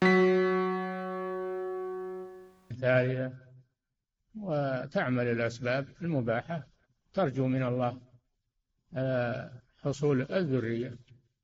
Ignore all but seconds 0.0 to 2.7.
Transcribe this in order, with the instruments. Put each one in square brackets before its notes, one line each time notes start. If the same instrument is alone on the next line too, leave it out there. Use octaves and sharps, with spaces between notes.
[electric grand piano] F#3 B6